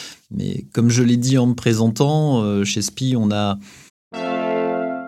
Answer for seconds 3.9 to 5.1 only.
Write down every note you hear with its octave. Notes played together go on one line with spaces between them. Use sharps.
F2 A3 E5 F5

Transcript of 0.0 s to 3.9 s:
Mais comme je l'ai dit en me présentant, chez SPI, on a